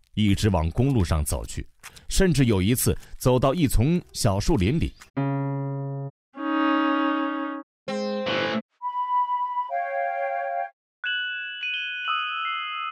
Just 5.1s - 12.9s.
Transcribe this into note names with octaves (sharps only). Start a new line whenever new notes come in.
C#3
C#4 D#4
G#3 C4
G1 A2 E3
B5
C#5 F5 G5
F#6 G#6 E7 F#7
D#7 F#7
G7
D#6 E6 E7 F#7
C7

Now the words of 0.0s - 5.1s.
一直往公路上走去，甚至有一次走到一丛小树林里。